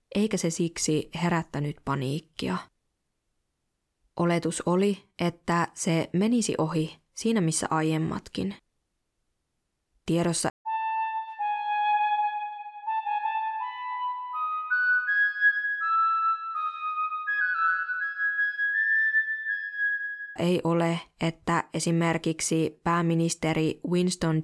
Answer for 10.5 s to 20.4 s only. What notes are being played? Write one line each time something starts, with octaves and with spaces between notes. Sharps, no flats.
A5
G#5
A5
G#5
A5
B5
D#6
F#6
G#6
E6
D#6
G#6
F#6
E6
F#6
G#6
G#6
A6
G#6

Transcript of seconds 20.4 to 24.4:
ei ole, että esimerkiksi pääministeri Winston